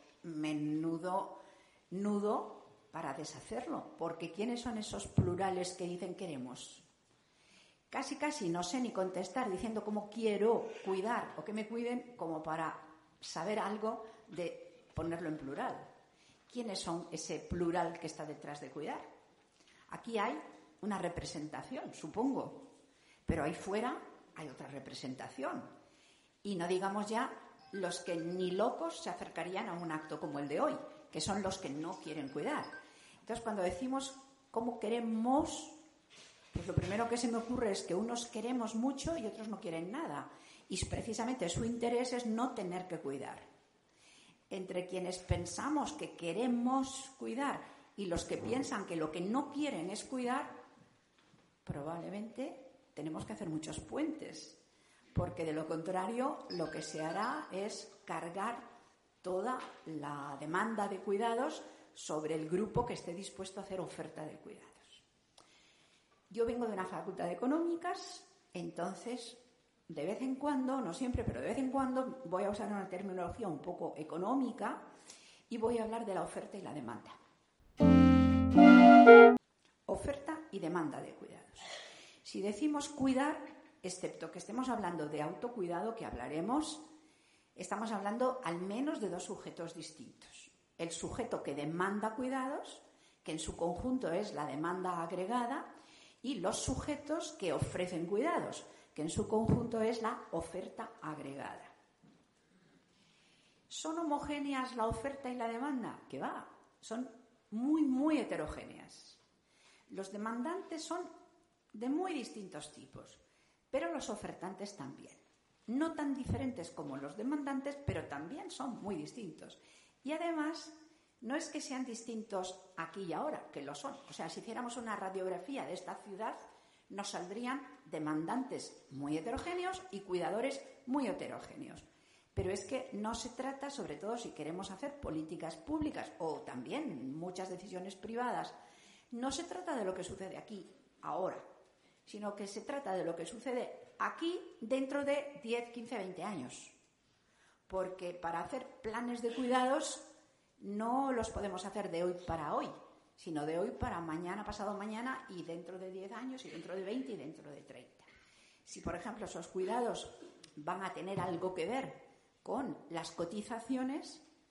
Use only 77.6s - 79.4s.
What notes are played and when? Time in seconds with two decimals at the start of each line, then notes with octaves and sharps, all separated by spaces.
77.80 F2 A3 C4 D4
78.55 F#3 B3 C#4 D4 F5
79.07 G#4 A#4 F5 F#5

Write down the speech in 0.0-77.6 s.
menudo nudo para deshacerlo, porque ¿quiénes son esos plurales que dicen queremos? Casi, casi no sé ni contestar diciendo como quiero cuidar o que me cuiden como para saber algo de ponerlo en plural. ¿Quiénes son ese plural que está detrás de cuidar? Aquí hay una representación, supongo, pero ahí fuera hay otra representación. Y no digamos ya los que ni locos se acercarían a un acto como el de hoy, que son los que no quieren cuidar. Entonces, cuando decimos cómo queremos, pues lo primero que se me ocurre es que unos queremos mucho y otros no quieren nada. Y precisamente su interés es no tener que cuidar. Entre quienes pensamos que queremos cuidar y los que piensan que lo que no quieren es cuidar, probablemente tenemos que hacer muchos puentes, porque de lo contrario lo que se hará es cargar toda la demanda de cuidados sobre el grupo que esté dispuesto a hacer oferta de cuidados. Yo vengo de una facultad de económicas, entonces de vez en cuando, no siempre, pero de vez en cuando voy a usar una terminología un poco económica y voy a hablar de la oferta y la demanda.